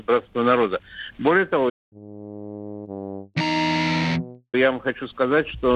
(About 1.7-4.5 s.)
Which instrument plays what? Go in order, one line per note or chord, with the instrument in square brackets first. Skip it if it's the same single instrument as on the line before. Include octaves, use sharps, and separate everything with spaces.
[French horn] G#2
G2
[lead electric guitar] E2 A#5 [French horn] D#4
[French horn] B2